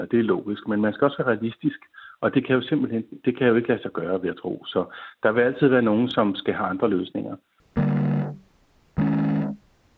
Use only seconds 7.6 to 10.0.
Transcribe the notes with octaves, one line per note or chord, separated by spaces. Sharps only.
D3 G3 A#3
D#3 G#3 C#4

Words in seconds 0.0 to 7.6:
Det er logisk, men man skal også være realistisk Og det kan jo simpelthen det kan jo ikke lade sig gøre, ved at tro. Så der vil altid være nogen, som skal have andre løsninger.